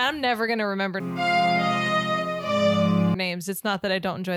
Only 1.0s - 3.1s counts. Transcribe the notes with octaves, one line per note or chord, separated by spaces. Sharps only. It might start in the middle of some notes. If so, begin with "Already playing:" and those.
Already playing: C3 F3 G#3
F5
D#5
G#2 F3 G#3 D5